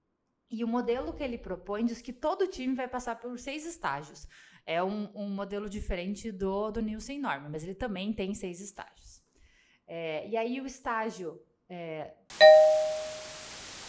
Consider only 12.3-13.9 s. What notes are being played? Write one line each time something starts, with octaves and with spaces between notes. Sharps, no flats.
D#5 G5